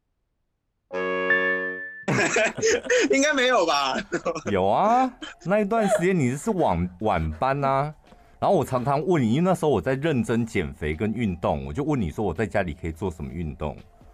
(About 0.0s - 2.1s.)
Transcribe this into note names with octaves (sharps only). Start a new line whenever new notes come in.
F#2 C#5
A6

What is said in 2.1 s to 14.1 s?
应该没有吧？有啊，那一段时间你是晚晚班啊。然后我常常问你，因为那时候我在认真减肥跟运动，我就问你说我在家里可以做什么运动。